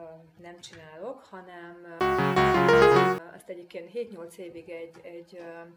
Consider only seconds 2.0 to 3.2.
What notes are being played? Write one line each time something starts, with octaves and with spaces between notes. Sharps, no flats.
C#2 F#4
C#3 F#3
C#2 F#4
C#3 F#3 F4
C#2 A#4
G#4
C#3 F#3 F#4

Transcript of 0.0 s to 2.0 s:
nem csinálok, hanem